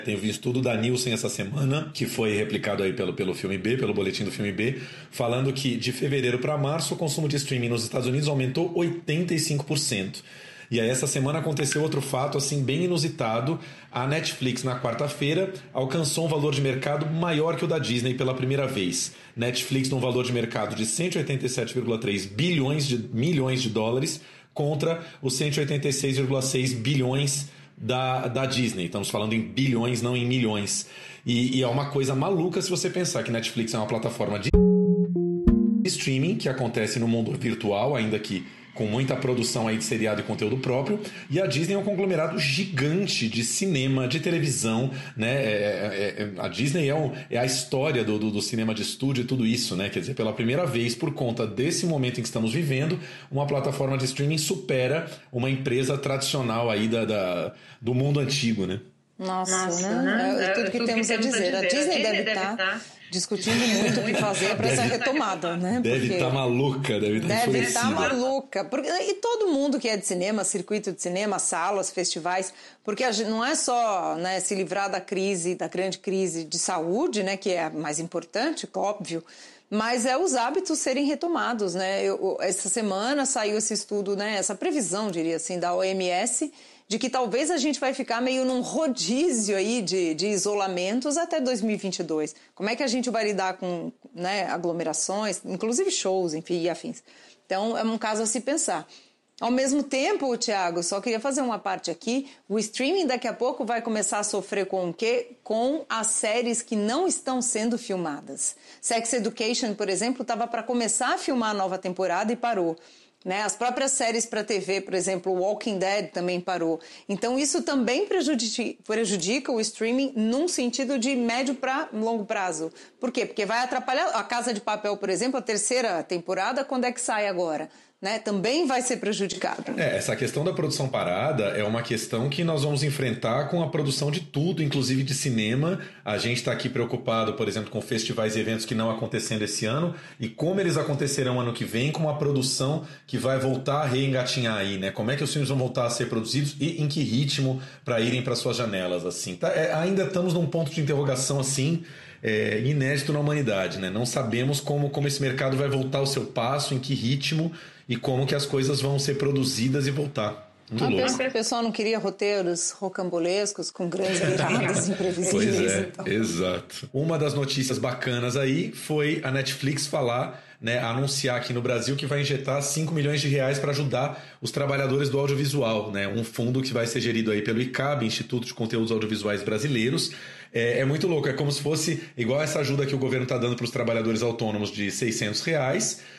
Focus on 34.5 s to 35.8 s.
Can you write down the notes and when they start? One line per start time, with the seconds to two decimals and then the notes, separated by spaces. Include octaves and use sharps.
34.53 F#3 G#4
34.85 F3
35.16 F4
35.47 G#3 A#3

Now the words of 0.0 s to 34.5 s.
Tem um estudo da Nielsen essa semana, que foi replicado aí pelo, pelo filme B, pelo boletim do filme B, falando que de fevereiro para março o consumo de streaming nos Estados Unidos aumentou 85%. E aí essa semana aconteceu outro fato assim bem inusitado. A Netflix na quarta-feira alcançou um valor de mercado maior que o da Disney pela primeira vez. Netflix num valor de mercado de 187,3 bilhões de milhões de dólares contra os 186,6 bilhões da, da Disney. Estamos falando em bilhões, não em milhões. E, e, é uma coisa maluca se você pensar que Netflix é uma plataforma de